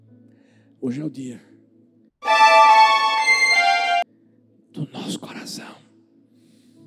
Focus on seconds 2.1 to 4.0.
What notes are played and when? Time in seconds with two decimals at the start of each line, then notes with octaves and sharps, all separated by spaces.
2.26 E5 A5 D6
2.69 A5 C#6
3.22 C7
3.54 F5 G5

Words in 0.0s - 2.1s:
Hoje é o dia